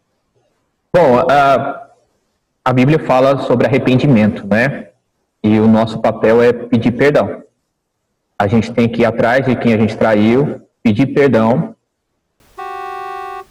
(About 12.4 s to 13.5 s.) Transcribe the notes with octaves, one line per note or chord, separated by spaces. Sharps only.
F#4 G4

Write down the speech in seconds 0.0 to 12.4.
Bom, a, a Bíblia fala sobre arrependimento, né? E o nosso papel é pedir perdão. A gente tem que ir atrás de quem a gente traiu, pedir perdão